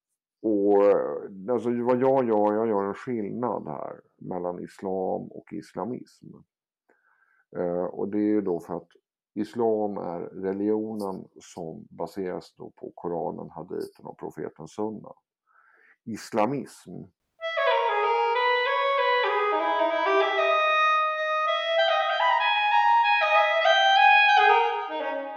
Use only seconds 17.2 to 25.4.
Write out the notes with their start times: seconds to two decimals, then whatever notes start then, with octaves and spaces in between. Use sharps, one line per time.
17.41 E5
17.58 C#5
17.67 B4
17.72 A#4
17.89 G#4
18.03 A#4
18.35 B4
18.67 C#5
18.98 B4
19.24 G4
19.28 G#4
19.52 D#4
19.60 E4
19.80 D#4
19.91 E4
20.06 G4
20.22 E5
20.38 D#5
21.16 D#5
21.47 E5
21.78 G5
21.89 D#5
22.00 E5
22.10 G5
22.20 B5
22.31 A#5
22.40 G#5
22.72 A#5
23.04 G#5
23.22 D#5
23.35 E5
23.60 E5
23.65 G5
23.97 G#5
24.29 G5
24.39 G#4
24.49 A#4
24.90 D#4
25.01 C#4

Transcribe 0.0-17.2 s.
och eh, alltså vad jag gör, jag gör en skillnad här mellan islam och islamism. Eh, och det är ju då för att islam är religionen som baseras då på Koranen, haditen och profeten sunna. Islamism